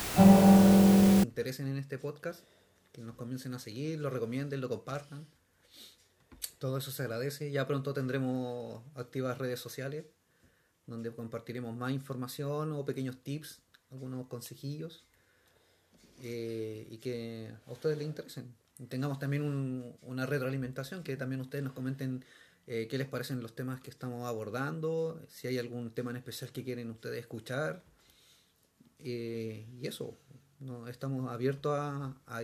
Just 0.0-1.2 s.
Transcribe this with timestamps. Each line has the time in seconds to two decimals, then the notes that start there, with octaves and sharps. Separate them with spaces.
0.15 F1 G2 G3 A#4 F#5 E7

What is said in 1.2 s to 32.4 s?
interesen en este podcast, que nos comiencen a seguir, lo recomienden, lo compartan. Todo eso se agradece. Ya pronto tendremos activas redes sociales donde compartiremos más información o pequeños tips, algunos consejillos eh, y que a ustedes les interesen. Tengamos también un- una retroalimentación, que también ustedes nos comenten eh, qué les parecen los temas que estamos abordando, si hay algún tema en especial que quieren ustedes escuchar. Eh, y eso, no, estamos abiertos a, a